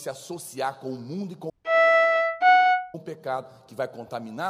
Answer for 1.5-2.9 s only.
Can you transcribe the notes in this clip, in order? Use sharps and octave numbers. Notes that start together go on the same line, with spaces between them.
E5
F#5